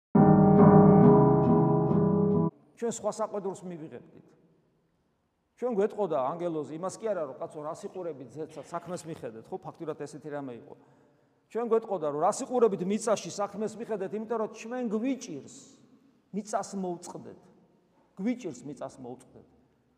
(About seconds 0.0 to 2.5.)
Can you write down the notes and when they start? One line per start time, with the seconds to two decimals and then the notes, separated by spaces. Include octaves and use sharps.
0.15 A1 G2 D#3 G#3
0.58 A1 G2 D#3 G#3
1.02 C#2 C#3 E3 G#3
1.45 C#2 C#3 E3 G#3
1.89 G2 E3 G#3
2.34 E3